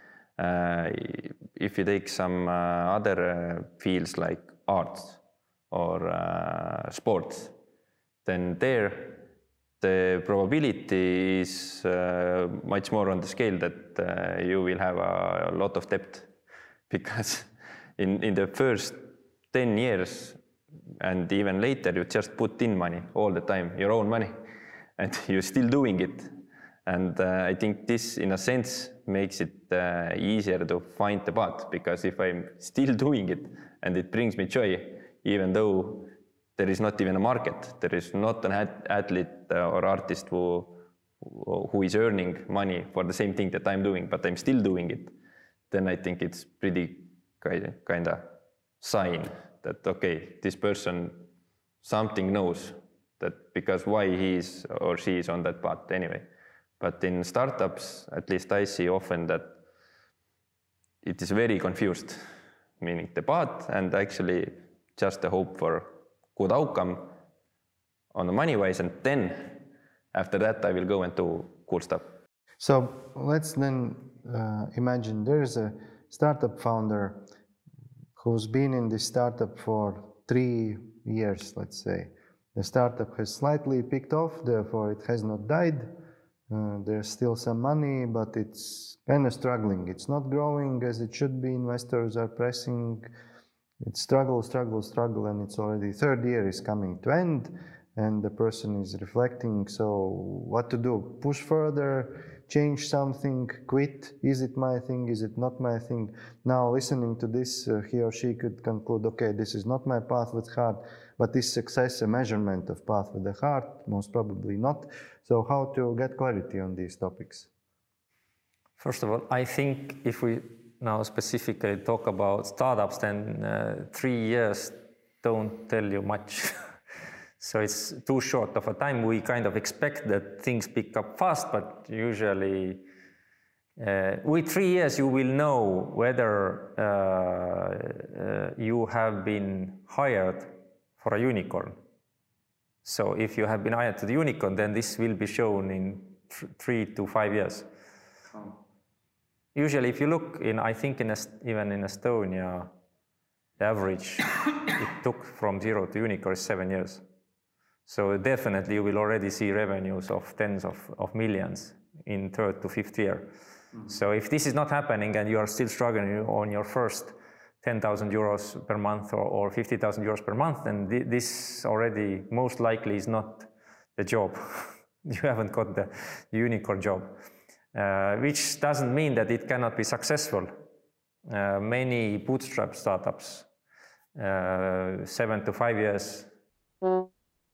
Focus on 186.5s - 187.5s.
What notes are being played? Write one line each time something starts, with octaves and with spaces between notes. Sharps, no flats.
F#3